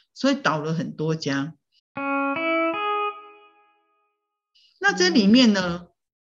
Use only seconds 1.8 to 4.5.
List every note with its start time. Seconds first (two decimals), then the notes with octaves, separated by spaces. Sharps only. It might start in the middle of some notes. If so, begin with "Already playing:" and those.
1.97 C#4
2.36 E4
2.74 G#4